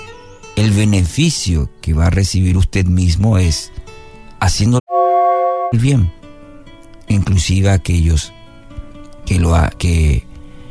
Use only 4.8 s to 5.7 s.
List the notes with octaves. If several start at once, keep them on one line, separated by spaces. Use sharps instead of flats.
F#4 C5 F5 C#6